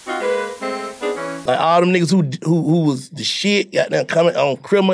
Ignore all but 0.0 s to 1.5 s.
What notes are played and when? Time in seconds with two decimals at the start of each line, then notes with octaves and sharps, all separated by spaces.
0.07 C4 D#4 F4 F#4
0.20 G#3 A#3 B4
0.60 G#3 A3 C4
1.01 B3 C4 D4 D#4 G#4
1.16 E3 C#4